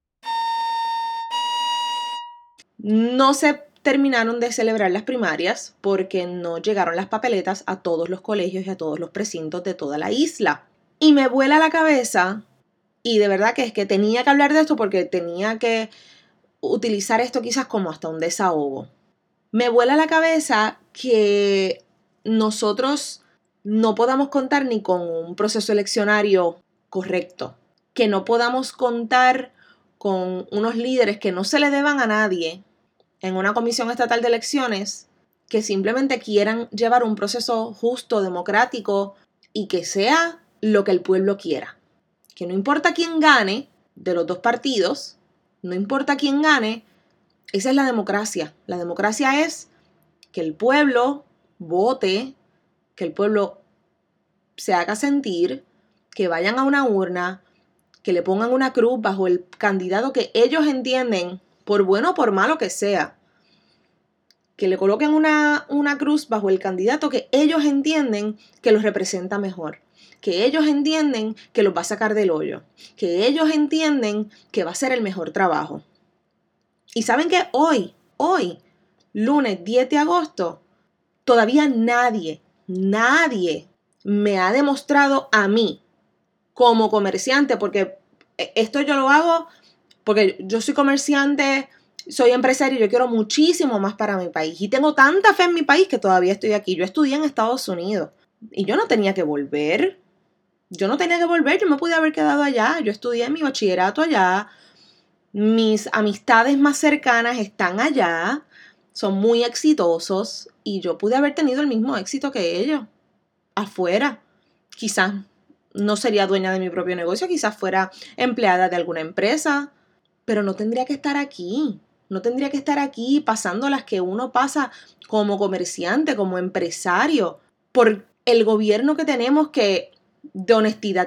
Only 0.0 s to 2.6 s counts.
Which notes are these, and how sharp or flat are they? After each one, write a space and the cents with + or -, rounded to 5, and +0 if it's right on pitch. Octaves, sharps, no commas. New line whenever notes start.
A#5 -30
A#5 +45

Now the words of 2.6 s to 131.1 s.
no se terminaron de celebrar las primarias porque no llegaron las papeletas a todos los colegios y a todos los precintos de toda la isla. Y me vuela la cabeza, y de verdad que es que tenía que hablar de esto porque tenía que utilizar esto quizás como hasta un desahogo. Me vuela la cabeza que nosotros no podamos contar ni con un proceso eleccionario correcto, que no podamos contar con unos líderes que no se le deban a nadie en una comisión estatal de elecciones, que simplemente quieran llevar un proceso justo, democrático y que sea lo que el pueblo quiera. Que no importa quién gane de los dos partidos, no importa quién gane, esa es la democracia. La democracia es que el pueblo vote que el pueblo se haga sentir, que vayan a una urna, que le pongan una cruz bajo el candidato que ellos entienden, por bueno o por malo que sea, que le coloquen una, una cruz bajo el candidato que ellos entienden que los representa mejor, que ellos entienden que los va a sacar del hoyo, que ellos entienden que va a ser el mejor trabajo. Y saben que hoy, hoy, lunes 10 de agosto, todavía nadie, nadie me ha demostrado a mí como comerciante, porque esto yo lo hago porque yo soy comerciante, soy empresario y yo quiero muchísimo más para mi país. Y tengo tanta fe en mi país que todavía estoy aquí. Yo estudié en Estados Unidos y yo no tenía que volver. Yo no tenía que volver, yo me pude haber quedado allá. Yo estudié mi bachillerato allá. Mis amistades más cercanas están allá. Son muy exitosos y yo pude haber tenido el mismo éxito que ellos afuera. Quizás no sería dueña de mi propio negocio, quizás fuera empleada de alguna empresa, pero no tendría que estar aquí. No tendría que estar aquí pasando las que uno pasa como comerciante, como empresario, por el gobierno que tenemos que de honestidad